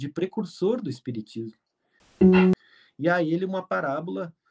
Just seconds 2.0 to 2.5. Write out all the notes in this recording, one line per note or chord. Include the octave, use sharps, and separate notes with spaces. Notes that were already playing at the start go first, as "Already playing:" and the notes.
F#3 F#4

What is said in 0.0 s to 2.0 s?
de precursor do Espiritismo.